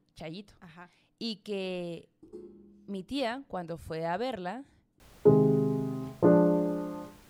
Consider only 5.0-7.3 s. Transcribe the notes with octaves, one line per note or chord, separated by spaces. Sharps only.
C3 D#3 G#3
F3 G#3 D4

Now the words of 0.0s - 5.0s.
Chayito, Ajá. y que mi tía, cuando fue a verla,